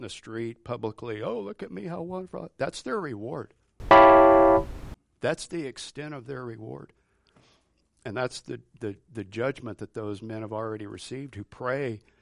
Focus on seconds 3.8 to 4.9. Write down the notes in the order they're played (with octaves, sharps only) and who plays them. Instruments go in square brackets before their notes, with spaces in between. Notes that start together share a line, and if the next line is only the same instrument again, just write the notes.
[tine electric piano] E4 G4 C#5 F5 A5 B5